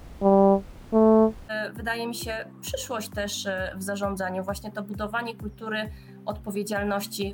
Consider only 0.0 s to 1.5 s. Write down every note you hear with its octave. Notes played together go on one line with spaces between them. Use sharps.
G3
A3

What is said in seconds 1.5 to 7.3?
wydaje mi się, przyszłość też w zarządzaniu, właśnie to budowanie kultury odpowiedzialności